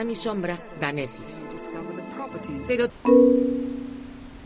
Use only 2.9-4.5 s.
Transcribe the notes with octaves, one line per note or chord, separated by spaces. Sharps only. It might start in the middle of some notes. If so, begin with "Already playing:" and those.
B3 C#4 A#4 B4